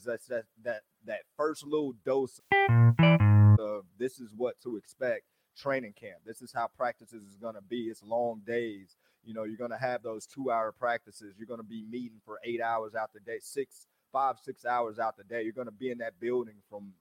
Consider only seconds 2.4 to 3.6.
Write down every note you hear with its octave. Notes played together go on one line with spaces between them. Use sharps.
G4
A#2
E3 D5
G#2